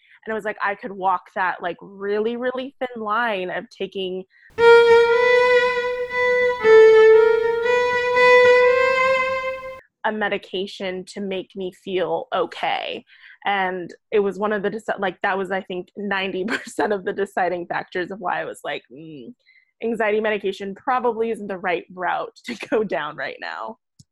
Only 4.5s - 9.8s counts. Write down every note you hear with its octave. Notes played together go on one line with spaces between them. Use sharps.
A#4
B4
B4
A4
A#4
B4
B4
C5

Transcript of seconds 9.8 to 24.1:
a medication to make me feel okay and it was one of the like that was i think 90% of the deciding factors of why i was like mm, anxiety medication probably isn't the right route to go down right now